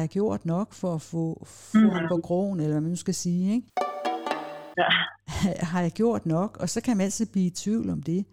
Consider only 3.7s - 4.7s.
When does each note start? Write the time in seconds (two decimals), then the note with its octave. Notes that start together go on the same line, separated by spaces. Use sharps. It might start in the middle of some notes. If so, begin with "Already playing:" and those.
3.77 D5 F#5
4.05 E4 A#4 F#5
4.26 D#3 D4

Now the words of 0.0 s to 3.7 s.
jeg gjort nok for at få, få mm. ham på krogen, eller hvad man nu skal sige, ikke?